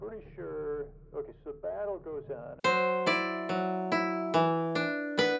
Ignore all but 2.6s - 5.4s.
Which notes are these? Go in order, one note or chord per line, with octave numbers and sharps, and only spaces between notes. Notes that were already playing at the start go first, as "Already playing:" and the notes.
F#3 C5
E4 D5
F#3
E4
E3
D4
B3 B4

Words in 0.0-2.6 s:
pretty sure. Okay, so the battle goes on.